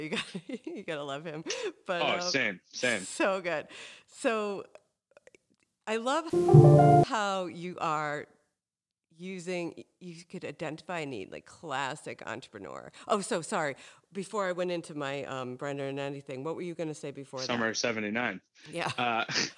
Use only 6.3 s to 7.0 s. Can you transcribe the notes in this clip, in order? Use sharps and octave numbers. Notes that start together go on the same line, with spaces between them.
F3 F4
G4
D3
D5
F3 F5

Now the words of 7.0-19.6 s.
how you are using you could identify a need like classic entrepreneur oh so sorry before i went into my um brenda and anything what were you going to say before summer that? 79 yeah uh,